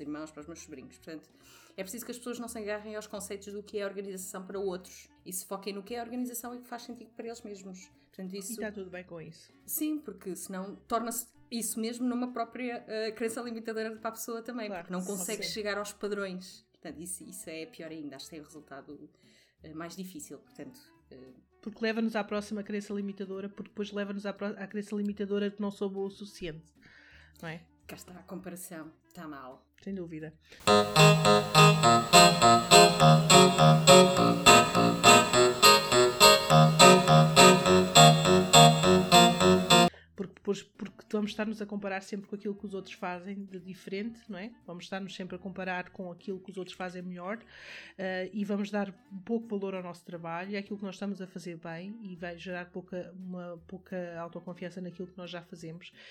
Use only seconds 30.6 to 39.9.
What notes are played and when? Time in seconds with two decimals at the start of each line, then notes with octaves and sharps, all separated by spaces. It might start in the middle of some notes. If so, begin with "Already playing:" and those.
30.68 G#2
30.96 D#3 G#3
31.25 G#2
31.55 D#3 G#3
31.83 A#2
32.13 F3 G#3 D#4 G#4
32.42 A#2
32.71 F3 G#3 D#4 G#4
33.00 D#2
33.30 C#3 F#3 C#4
33.59 D#2
33.87 C#3 F#3 C#4
34.17 A#1
34.46 A#2 G#3 B3 D#4
34.75 A#1
35.04 A#2 G#3 B3 D#4
35.34 B2
35.63 G#3 D#4 A#4 C#5
35.92 B2
36.21 G#3 D#4 A#4 C#5
36.50 D#2
36.80 C#3 F#3 B3 D#4
37.08 D#2
37.37 C#3 F#3 B3 D#4
37.66 F#2
37.96 D#3 A#3 C#4
38.25 F#2
38.54 D#3 A#3 C#4
38.83 F#2
39.12 F3 A#3
39.41 F#2
39.70 F3 A#3